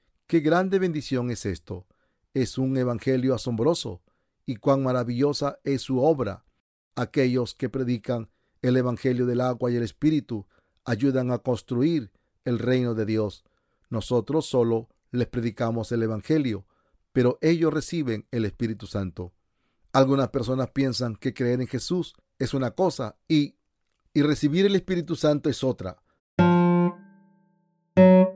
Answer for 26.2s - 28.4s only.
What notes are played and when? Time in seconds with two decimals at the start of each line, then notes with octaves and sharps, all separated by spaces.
26.39 F3
27.97 F#3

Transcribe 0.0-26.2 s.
Qué grande bendición es esto. Es un evangelio asombroso y cuán maravillosa es su obra. Aquellos que predican el evangelio del agua y el Espíritu ayudan a construir el reino de Dios. Nosotros solo les predicamos el evangelio, pero ellos reciben el Espíritu Santo. Algunas personas piensan que creer en Jesús es una cosa y, y recibir el Espíritu Santo es otra.